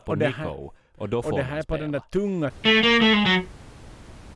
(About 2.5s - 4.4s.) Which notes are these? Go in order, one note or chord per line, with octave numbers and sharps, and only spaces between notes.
A3
A#3
A3
G#3
F#3